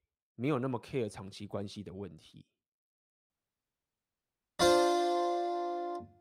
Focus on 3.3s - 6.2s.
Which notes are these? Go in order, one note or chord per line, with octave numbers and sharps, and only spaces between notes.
D4 F4 C5